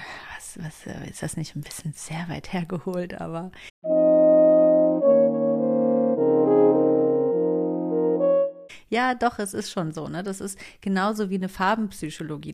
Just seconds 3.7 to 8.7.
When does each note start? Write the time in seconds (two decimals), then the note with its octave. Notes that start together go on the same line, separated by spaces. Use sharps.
3.86 F3 C4 D#4 D#5
5.01 D#3 A#3 C#4 C#5
5.29 C#5
5.59 C5
6.16 C#3 F3 C4 D#4 A#4
6.45 G#4
6.73 A#4
7.31 F3 C4 D#4
7.89 A#4
8.18 C#5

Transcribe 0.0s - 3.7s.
was, was, ist das nicht ein bisschen sehr weit hergeholt? Aber